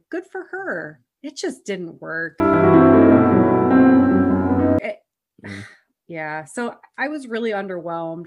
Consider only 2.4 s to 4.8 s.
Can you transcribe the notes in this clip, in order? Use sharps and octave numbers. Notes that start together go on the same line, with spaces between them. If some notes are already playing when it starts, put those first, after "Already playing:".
Already playing: G2 E4
E3 E4
F#4
C4 E4
A3 D#4
B2 E4
F#3
B2
C4
F#2
F#3
F#2
B3
D#4